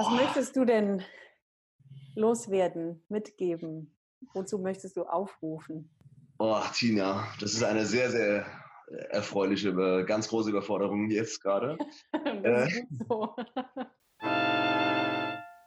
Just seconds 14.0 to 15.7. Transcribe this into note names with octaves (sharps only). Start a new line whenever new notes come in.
A2 C3 D#4 F5 A5